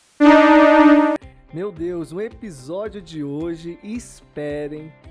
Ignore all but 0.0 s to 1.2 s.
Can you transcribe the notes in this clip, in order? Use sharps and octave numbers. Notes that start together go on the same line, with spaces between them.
D4 D#4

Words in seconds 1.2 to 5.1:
meu Deus, o episódio de hoje, esperem